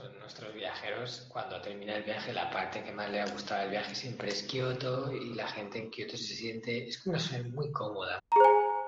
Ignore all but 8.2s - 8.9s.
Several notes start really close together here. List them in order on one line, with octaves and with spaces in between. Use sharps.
A#5 G#4 C5 G#5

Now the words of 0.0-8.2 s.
nuestros viajeros, cuando termina el viaje, la parte que más le ha gustado del viaje siempre es Kioto y la gente en Kioto se siente, es una ciudad muy cómoda,